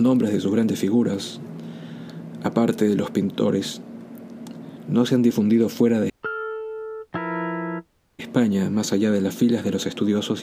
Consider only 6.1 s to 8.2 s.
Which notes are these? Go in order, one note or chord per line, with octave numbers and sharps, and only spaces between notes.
A4 F6
F3 E4 A#4 B4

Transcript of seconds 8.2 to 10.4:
España más allá de las filas de los estudiosos